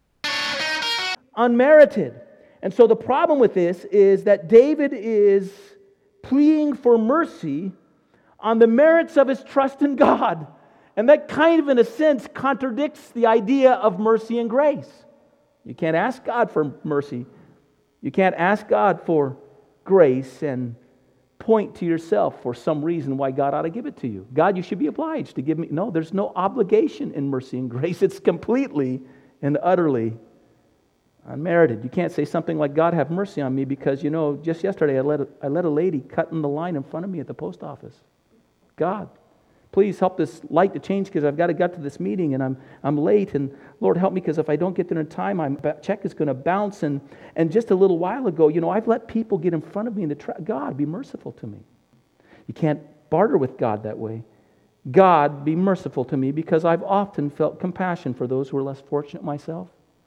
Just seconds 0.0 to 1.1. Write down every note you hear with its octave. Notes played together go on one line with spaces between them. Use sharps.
D4 C#5
D#4
A#4
F#4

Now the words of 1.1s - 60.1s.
unmerited. And so the problem with this is that David is pleading for mercy on the merits of his trust in God. And that kind of, in a sense, contradicts the idea of mercy and grace. You can't ask God for mercy. You can't ask God for grace and point to yourself for some reason why God ought to give it to you. God, you should be obliged to give me. No, there's no obligation in mercy and grace. It's completely and utterly unmerited. You can't say something like, God, have mercy on me because, you know, just yesterday I let a, I let a lady cut in the line in front of me at the post office. God, please help this light to change because I've got to get to this meeting and I'm, I'm late. And Lord, help me because if I don't get there in time, my check is going to bounce. And, and just a little while ago, you know, I've let people get in front of me tra- God, be merciful to me. You can't barter with God that way. God, be merciful to me because I've often felt compassion for those who are less fortunate myself.